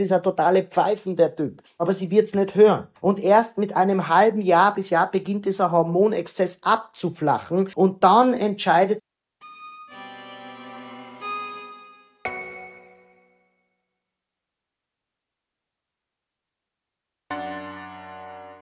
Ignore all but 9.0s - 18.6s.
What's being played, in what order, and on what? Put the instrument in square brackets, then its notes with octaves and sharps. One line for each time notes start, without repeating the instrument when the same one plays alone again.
[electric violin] D#6
[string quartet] B2 G3 C4 [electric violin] D5 G5
[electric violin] G#4 D#6
[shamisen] F#3 B3 [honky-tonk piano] C#7
[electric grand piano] F#2 D4 F#5 C6 A6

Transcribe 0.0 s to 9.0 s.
ist ein totale Pfeifen, der Typ. Aber sie wird's nicht hören. Und erst mit einem halben Jahr bis Jahr beginnt dieser Hormonexzess abzuflachen und dann entscheidet